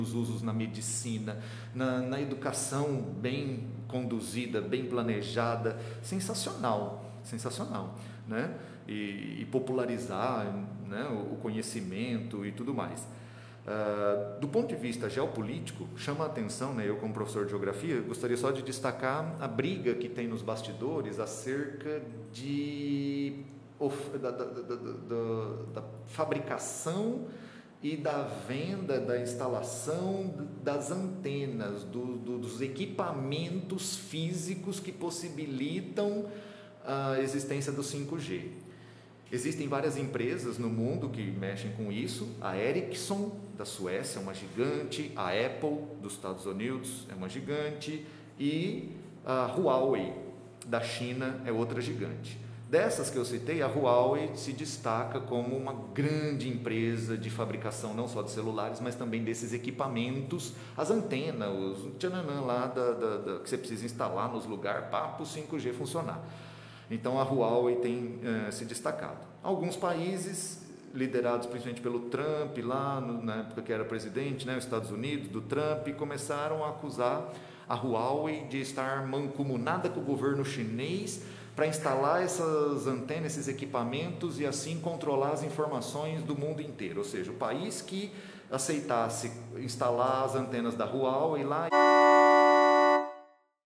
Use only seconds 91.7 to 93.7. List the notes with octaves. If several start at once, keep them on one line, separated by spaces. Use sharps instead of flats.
D4 F#4 B5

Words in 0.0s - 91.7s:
os usos na medicina, na, na educação bem conduzida, bem planejada, sensacional, sensacional, né? E, e popularizar, né? o conhecimento e tudo mais. Uh, do ponto de vista geopolítico, chama a atenção, né, eu como professor de geografia, gostaria só de destacar a briga que tem nos bastidores acerca de, da, da, da, da fabricação e da venda, da instalação das antenas, do, do, dos equipamentos físicos que possibilitam a existência do 5G. Existem várias empresas no mundo que mexem com isso. A Ericsson, da Suécia, é uma gigante. A Apple, dos Estados Unidos, é uma gigante. E a Huawei, da China, é outra gigante. Dessas que eu citei, a Huawei se destaca como uma grande empresa de fabricação não só de celulares, mas também desses equipamentos, as antenas, os tchananã lá da, da, da, que você precisa instalar nos lugares para o 5G funcionar. Então a Huawei tem eh, se destacado. Alguns países, liderados principalmente pelo Trump, lá no, na época que era presidente, né, os Estados Unidos, do Trump, começaram a acusar a Huawei de estar mancomunada com o governo chinês para instalar essas antenas, esses equipamentos e assim controlar as informações do mundo inteiro. Ou seja, o país que aceitasse instalar as antenas da Huawei lá